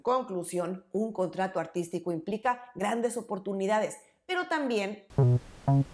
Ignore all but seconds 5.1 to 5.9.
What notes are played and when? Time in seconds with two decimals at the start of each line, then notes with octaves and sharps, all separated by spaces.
5.18 C#3
5.23 B2
5.68 C#3